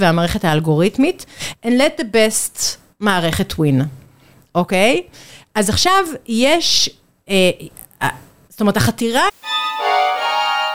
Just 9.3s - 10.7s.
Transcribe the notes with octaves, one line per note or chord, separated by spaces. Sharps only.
A5 B5 D#6 A6
G#4 A#4 D5 F5 F#5 C#6
D#5 G5 G#5 A#5 C#6 F6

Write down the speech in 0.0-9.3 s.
והמערכת האלגוריתמית, and let the best מערכת win, אוקיי? אז עכשיו יש, אה, זאת אומרת, החתירה